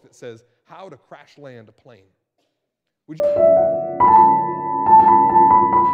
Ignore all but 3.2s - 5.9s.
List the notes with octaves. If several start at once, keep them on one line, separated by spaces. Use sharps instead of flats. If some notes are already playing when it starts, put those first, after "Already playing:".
Already playing: D5
E5
F#5
B5
A5
B5
A5
A5
B5
A5
B5
B5